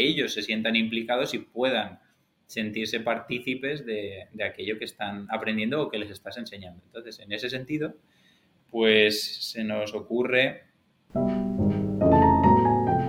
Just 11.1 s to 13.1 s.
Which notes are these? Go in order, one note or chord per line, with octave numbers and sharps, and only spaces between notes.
B1 B2 G3 E5
G#1 G#2 D#3 G3
F1 F2 C#3 E3 A3 D#5
A5
A#5
A2 F#3 B3 A#5
G#5
C3 F3 A3 G5